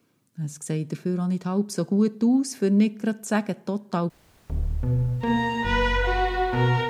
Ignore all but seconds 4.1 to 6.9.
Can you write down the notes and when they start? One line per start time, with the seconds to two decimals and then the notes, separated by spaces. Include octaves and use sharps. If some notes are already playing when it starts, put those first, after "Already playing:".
4.50 D1
4.83 B2
5.23 A#3 A#5
5.65 F#1 B4
6.05 F#4
6.53 B2 A#4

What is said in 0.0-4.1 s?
Es sieht dafür auch nicht halb so gut aus, für nicht gerade zu sagen, total